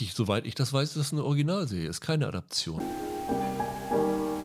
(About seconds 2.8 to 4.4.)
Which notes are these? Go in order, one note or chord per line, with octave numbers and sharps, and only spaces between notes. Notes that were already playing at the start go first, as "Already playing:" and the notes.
Already playing: D#3 G#3 C4 F4 G5
C3 G3 A#3 G5
G#5
D#3 G3 A#3 G#5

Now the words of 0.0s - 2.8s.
Ich, soweit ich das weiß, ist das eine Originalserie, ist keine Adaption.